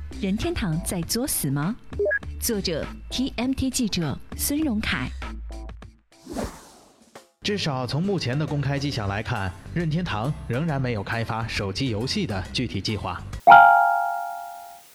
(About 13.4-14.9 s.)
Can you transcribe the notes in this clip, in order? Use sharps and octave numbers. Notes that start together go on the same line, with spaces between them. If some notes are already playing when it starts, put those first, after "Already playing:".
F5 G5 G#5 A#5 F6